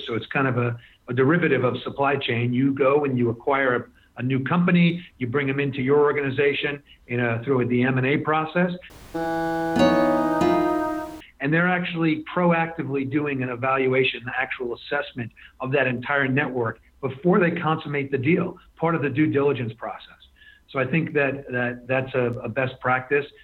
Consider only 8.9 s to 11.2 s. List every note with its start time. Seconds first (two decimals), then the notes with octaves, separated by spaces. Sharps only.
9.15 E3
9.76 B3 D#4 C#5
10.41 E4 F4 B4